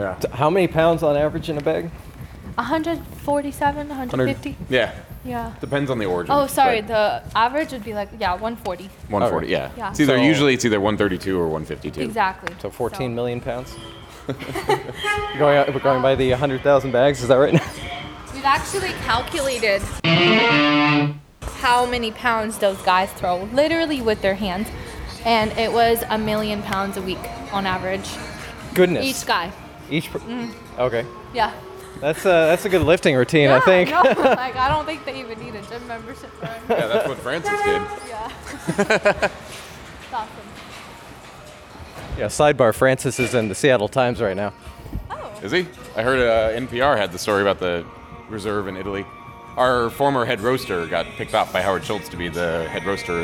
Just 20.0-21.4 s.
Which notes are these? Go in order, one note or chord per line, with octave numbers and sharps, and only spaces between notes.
E3
F3
A3
A#3
D3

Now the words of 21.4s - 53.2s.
how many pounds those guys throw, literally with their hands, and it was a million pounds a week on average. Goodness. Each guy. Each. Per- Okay. Yeah. That's uh, that's a good lifting routine, I think. No, like I don't think they even need a gym membership for it. Yeah, that's what Francis did. Yeah. It's awesome. yeah. Sidebar: Francis is in the Seattle Times right now. Is he? I heard uh, NPR had the story about the reserve in Italy. Our former head roaster got picked up by Howard Schultz to be the head roaster